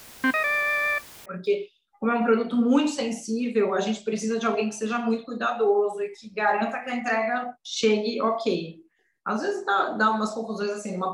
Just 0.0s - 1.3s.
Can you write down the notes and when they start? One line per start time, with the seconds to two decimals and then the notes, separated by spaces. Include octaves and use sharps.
0.24 C4
0.34 D#5
0.44 D5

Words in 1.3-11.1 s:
porque como é um produto muito sensível, a gente precisa de alguém que seja muito cuidadoso e que garanta que a entrega chegue ok. Às vezes dá, dá umas confusões assim, uma